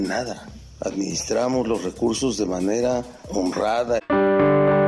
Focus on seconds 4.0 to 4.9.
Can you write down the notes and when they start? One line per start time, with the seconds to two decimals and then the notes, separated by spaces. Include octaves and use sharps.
4.10 G3 D4
4.39 D3
4.67 G3 D4